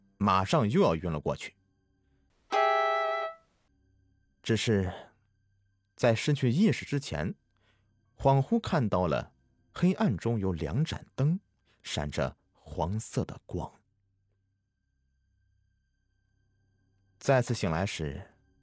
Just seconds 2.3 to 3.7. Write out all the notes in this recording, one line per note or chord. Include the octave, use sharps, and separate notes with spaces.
G4 G#4 E5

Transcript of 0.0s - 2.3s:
马上又要晕了过去。